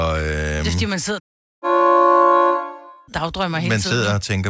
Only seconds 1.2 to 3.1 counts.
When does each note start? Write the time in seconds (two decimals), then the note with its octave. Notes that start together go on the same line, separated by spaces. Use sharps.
1.64 D4 F4 C#5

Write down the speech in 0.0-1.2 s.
øhm, Det er fordi, man sidder